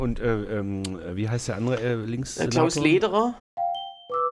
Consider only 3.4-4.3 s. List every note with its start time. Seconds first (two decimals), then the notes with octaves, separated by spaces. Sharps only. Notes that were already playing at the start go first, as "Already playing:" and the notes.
3.57 F5 G5
3.75 G7
4.10 B4 D6 E6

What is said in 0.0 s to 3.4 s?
und äh, ähm, wie heißt der andere äh, links? Äh, Klaus Lederer,